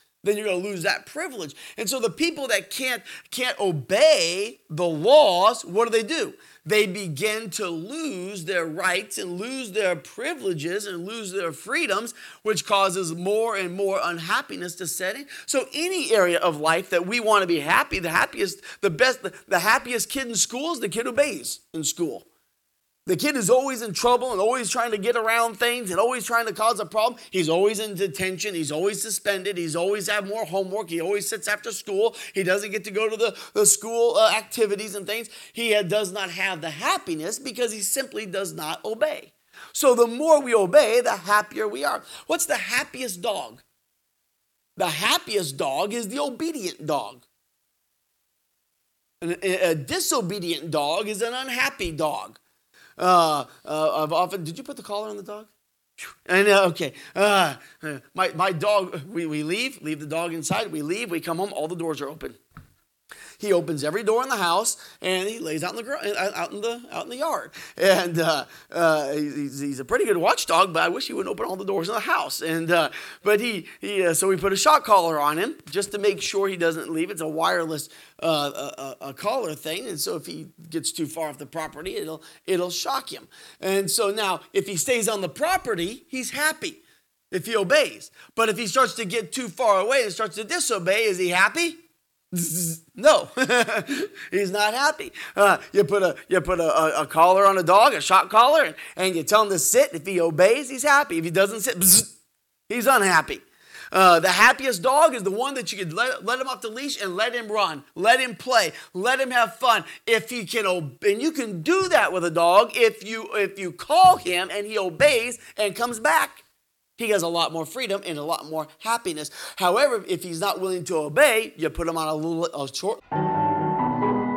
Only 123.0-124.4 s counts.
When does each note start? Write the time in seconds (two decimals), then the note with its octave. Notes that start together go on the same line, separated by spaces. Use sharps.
123.12 D#3 F#3 A5
123.34 G2
123.57 D#3 F#3
123.79 B2 B5
124.02 G#3 B3 B5